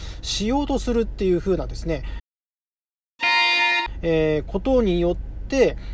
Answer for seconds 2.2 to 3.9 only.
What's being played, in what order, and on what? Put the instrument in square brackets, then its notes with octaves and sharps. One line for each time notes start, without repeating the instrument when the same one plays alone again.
[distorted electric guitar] F4 [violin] A#5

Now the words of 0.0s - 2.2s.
しようとするっていう風なですね、